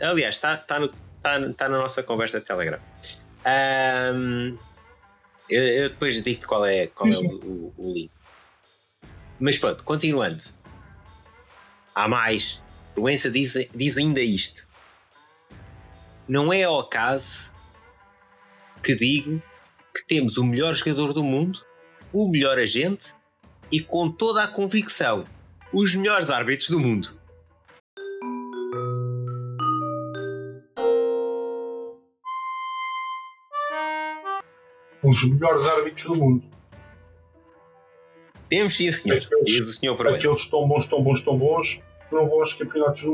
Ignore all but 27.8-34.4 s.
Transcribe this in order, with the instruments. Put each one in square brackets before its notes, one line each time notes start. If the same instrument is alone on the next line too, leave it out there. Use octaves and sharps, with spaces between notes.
[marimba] G4
B3
F#4
B2
E6
D#4
D5
G4
[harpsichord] C4 F4 A#4 F5 A#5
[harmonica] C6
D5
D#4
G4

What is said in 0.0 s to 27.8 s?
Aliás, está tá no, tá, tá na nossa conversa de Telegram. Um, eu, eu, depois digo qual é, qual é o, o, o link. Mas pronto, continuando. Há mais. Proença diz, diz ainda isto. Não é ao acaso que digo que temos o melhor jogador do mundo, o melhor agente e, com toda a convicção, os melhores árbitros do mundo.